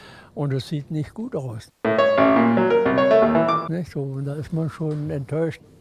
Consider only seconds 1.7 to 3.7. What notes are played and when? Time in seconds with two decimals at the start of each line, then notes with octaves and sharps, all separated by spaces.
1.85 A2
1.98 C#5
2.18 A1
2.36 A#2
2.57 F#3
2.70 A#4
2.86 C2
2.98 C#5
3.11 A3
3.22 D#2
3.35 E3
3.48 D6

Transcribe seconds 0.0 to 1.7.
und es sieht nicht gut aus.